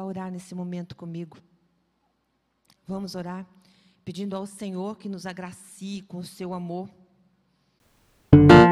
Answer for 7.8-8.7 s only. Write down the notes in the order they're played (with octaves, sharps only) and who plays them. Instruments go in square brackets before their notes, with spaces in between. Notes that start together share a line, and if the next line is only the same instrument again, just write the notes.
[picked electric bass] F#1 D3 D4
[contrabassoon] A#2 [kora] F3